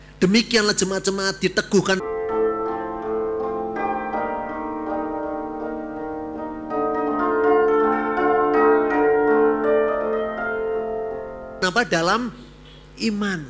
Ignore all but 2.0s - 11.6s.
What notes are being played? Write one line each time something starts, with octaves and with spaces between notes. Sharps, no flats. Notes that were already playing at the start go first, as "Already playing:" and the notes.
Already playing: F3 C4 G4 A4 G5
A2 A4
F3 C4
A2
F3 C4
D#3 G4
G3 A#3 D#4
D#3
G3 A#3 D#4
D#3
G3 A#3 D#4
D#3
G3 A#3 D#4
D3 D#4
D#4
A3 C4
F4
D3 F4
A4
A3 C4
A4
D3 F4
A3 C4 D#4
D3 A#4
A3 C4
C3 D5
D#5
F3 A3
D#5
C3 F5
F3 A3
C3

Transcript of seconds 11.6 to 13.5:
apa dalam iman.